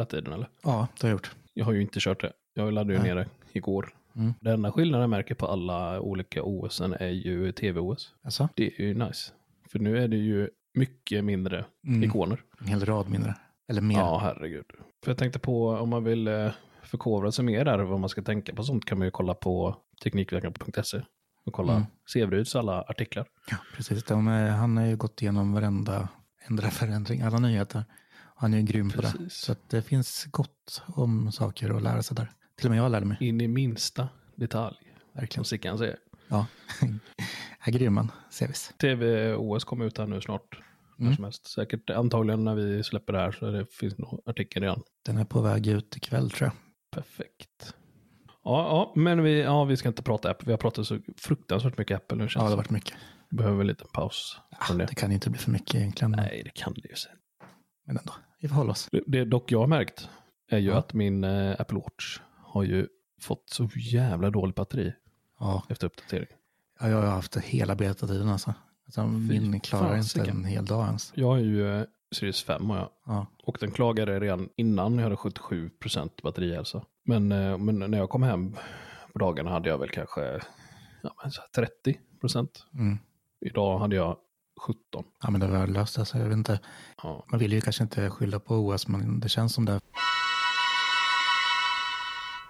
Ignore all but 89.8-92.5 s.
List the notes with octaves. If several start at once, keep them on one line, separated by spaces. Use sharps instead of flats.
B5 C#6 E6 F#6 A#6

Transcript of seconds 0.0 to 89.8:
tiden eller? Ja, det har jag gjort. Jag har ju inte kört det. Jag laddade ju Nej. ner det igår. Mm. Den enda skillnaden jag märker på alla olika OS är ju tv-OS. Alltså, Det är ju nice. För nu är det ju mycket mindre Mm. ikoner. en hel rad mindre. Eller mer. Ja, herregud. För jag tänkte på om man vill eh, förkovra sig mer där, vad man ska tänka på sånt, kan man ju kolla på Teknikveckan.se och kolla Mm. Sevruds alla artiklar. Ja, precis. De är, han har ju gått igenom varenda ändra förändring, alla nyheter. Han är ju grym på det. Precis. Så det finns gott om saker att lära sig där. Till och med jag lärde mig. In i minsta detalj, som Verkligen. Sickan säger. Ja. Här grym man, Sevis. TV-OS kommer ut här nu snart. När Mm. som helst. Säkert antagligen när vi släpper det här så det finns nog artikel redan. Den är på väg ut ikväll tror jag. Perfekt. Ja, ja, men vi, ja, vi ska inte prata Apple. Vi har pratat så fruktansvärt mycket Apple nu Ja, känns det har varit mycket. Vi behöver en liten paus från det. Det kan ju inte bli för mycket egentligen. Nej, det kan det ju säga. Men ändå, vi får hålla oss. Det, det dock jag har märkt är ju Ja. att min eh, Apple Watch har ju fått så jävla dåligt batteri Ja, efter uppdatering. ja, jag har haft det hela betatiden alltså. alltså min klarar inte en hel dag ens. Jag har ju eh, Series 5 och jag. Ja, Och den klagade redan innan jag hade 77% batterihälsa. Men, eh, men när jag kom hem på dagarna hade jag väl kanske ja, men så här 30%. mm. Idag hade jag 17. ja men det var värdelöst alltså. Jag vet inte. Ja, Man vill ju kanske inte skylla på OS, men det känns som det.